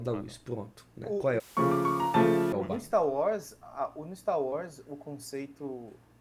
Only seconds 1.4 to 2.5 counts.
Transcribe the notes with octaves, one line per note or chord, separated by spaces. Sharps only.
C#3 F3 A3 C#6
D6
C#6
A#5
C#3 F3 A3 A5